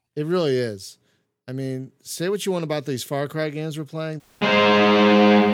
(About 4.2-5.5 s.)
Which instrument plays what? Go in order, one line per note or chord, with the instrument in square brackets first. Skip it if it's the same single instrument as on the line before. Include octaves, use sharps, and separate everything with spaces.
[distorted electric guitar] G#3 C5